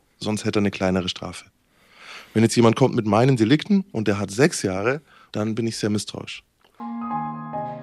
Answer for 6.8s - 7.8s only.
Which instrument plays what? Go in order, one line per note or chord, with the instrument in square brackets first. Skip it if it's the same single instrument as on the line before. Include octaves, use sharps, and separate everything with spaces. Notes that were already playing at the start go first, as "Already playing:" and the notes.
Already playing: [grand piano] A#3 G#5 C6
D#6
D#3 G#5 C6
C3 D#5 G#5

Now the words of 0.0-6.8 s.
sonst hätte er eine kleinere Strafe. Wenn jetzt jemand kommt mit meinen Delikten und der hat sechs Jahre, dann bin ich sehr misstrauisch.